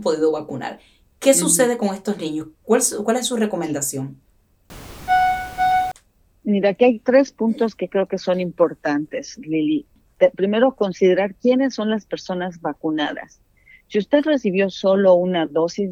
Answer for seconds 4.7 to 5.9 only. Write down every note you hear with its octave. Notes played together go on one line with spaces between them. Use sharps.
F#5
F#5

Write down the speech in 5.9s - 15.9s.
Mira, aquí hay tres puntos que creo que son importantes, Lili. Primero, considerar quiénes son las personas vacunadas. Si usted recibió solo una dosis